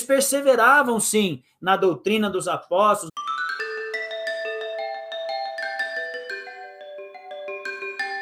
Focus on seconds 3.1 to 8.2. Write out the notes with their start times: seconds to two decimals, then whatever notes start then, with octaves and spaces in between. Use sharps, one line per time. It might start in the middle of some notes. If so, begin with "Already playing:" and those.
3.17 D6
3.28 E6
3.38 F#6
3.49 G6
3.59 A4 A6
3.77 A4
3.94 E5 B6
4.11 E5
4.27 E5 A6
4.45 A4
4.61 E5
4.79 G5
4.94 E5
5.12 E5
5.29 G5
5.46 E5
5.58 A6
5.62 G5 G6
5.79 E5 A6
5.96 B4 A6
6.14 B4 A6
6.30 G4 G6
6.47 F#5
6.64 D5
6.81 D5
6.98 G4
7.14 F#5
7.31 D5
7.48 G4
7.65 G4 G6
7.82 G4
7.99 G5 A6